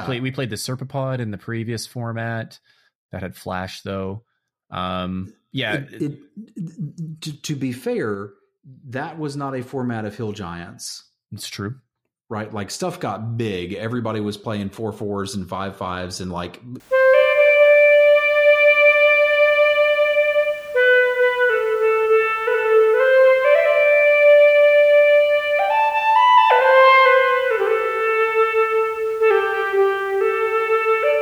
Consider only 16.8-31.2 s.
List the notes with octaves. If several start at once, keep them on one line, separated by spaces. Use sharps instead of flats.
C5
D5
D5
D5
B4
B4
A4
A4
A4
B4
A4
B4
C5
D5
E5
D5
G5
A5
A5
B5
A5
B4
C5
B4
A4
G4
A4
A4
G4
G4
A4
D5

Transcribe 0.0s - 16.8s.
played we played the Serpapod in the previous format. That had flash though. Um yeah, It, it, to, to be fair, that was not a format of Hill Giants, it's true. right? Like stuff got big. Everybody was playing four fours and five fives and like